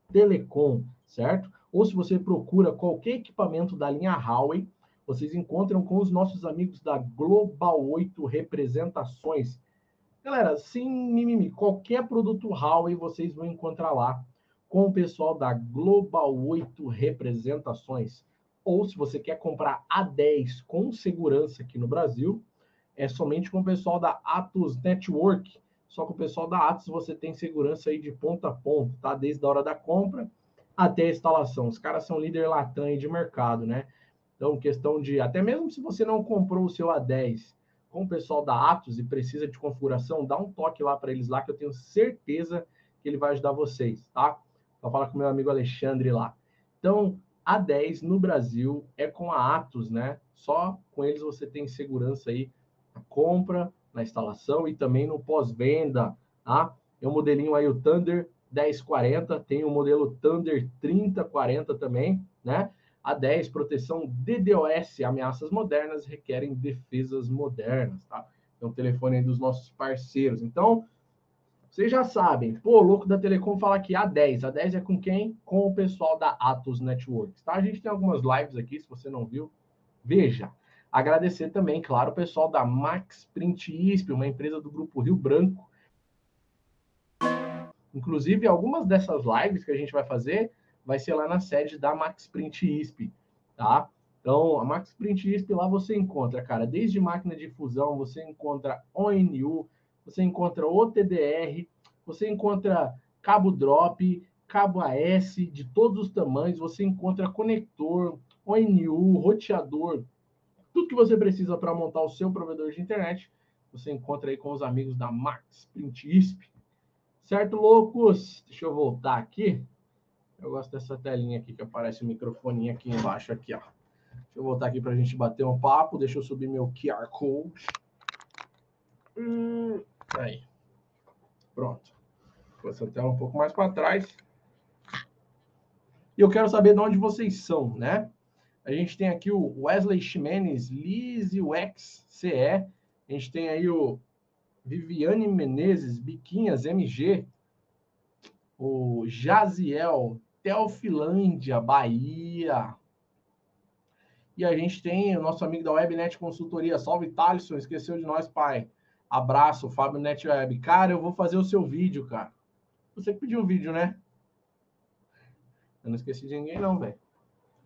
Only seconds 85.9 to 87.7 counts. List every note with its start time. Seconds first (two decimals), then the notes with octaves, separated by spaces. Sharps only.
87.21 E3 B3 C4 D#5 C6 C#6